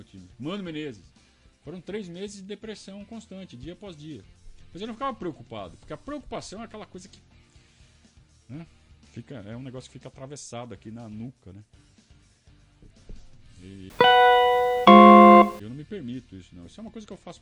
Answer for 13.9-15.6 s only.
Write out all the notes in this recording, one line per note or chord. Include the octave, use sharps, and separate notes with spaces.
B4 F#5
G#3 F4 C5 F5 C#6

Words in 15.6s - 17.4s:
eu não me permito isso, não. Isso é uma coisa que eu faço